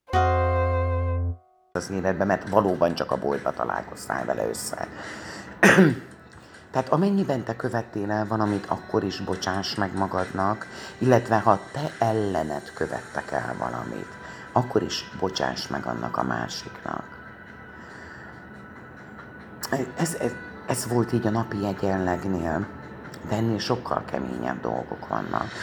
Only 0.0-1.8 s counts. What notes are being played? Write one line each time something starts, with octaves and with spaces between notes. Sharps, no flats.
F2 F#4 C5 D#5 F5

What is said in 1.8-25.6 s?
az életben, mert valóban csak a boltba találkoztál vele össze. Tehát amennyiben te követtél el valamit, akkor is bocsáss meg magadnak, illetve ha te ellened követtek el valamit, akkor is bocsáss meg annak a másiknak. Ez, ez, ez volt így a napi egyenlegnél, de ennél sokkal keményebb dolgok vannak.